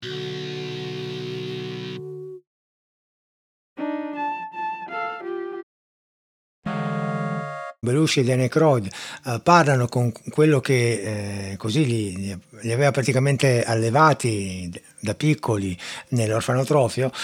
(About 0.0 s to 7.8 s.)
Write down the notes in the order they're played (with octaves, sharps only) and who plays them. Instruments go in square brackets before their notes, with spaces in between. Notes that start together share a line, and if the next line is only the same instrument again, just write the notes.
[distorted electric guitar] B1 [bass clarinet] D3 [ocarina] F#4
[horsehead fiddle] D4 D#4
A5
A5
A4 F5
F4 G4
[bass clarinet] D3 [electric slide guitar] E3 G3 F#5 [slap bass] G#3 [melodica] C#5 D#5 F5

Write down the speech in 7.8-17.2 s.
Belushi e Danny Croyd, parlano con quello che così li, li aveva praticamente allevati da piccoli nell'orfanotrofio,